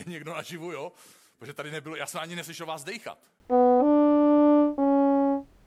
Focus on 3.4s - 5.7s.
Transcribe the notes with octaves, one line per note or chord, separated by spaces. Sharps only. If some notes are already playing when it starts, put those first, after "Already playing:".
B3
D4
C#4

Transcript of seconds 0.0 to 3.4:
je někdo naživu, jo? Protože tady nebylo, já jsem ani neslyšel vás dejchat,